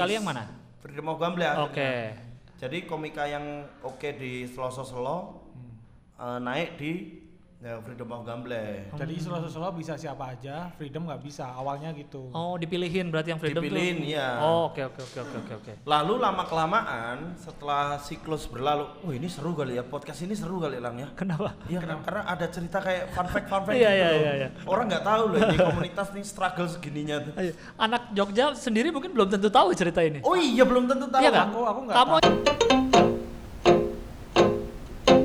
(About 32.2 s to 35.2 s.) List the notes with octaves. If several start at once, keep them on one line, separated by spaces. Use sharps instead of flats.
A#2 F3 G#3 D#4 D#5
D4 D5
A#4
C4 C5
A#2 F3 G#3 A#3 A#4
A#2 F3 G#3
A#2 F3 G#3
F3 G#3 C4 C5